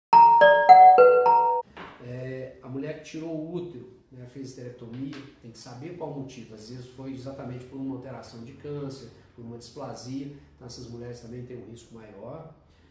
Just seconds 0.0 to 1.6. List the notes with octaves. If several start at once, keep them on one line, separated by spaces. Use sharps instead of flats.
A#5
D5
F#5
B4
A#5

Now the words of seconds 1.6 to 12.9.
É, a mulher que tirou o útero, né, fez esterectomia, tem que saber qual o motivo. Às vezes foi exatamente por uma alteração de câncer, por uma displasia, então essas mulheres também têm um risco maior.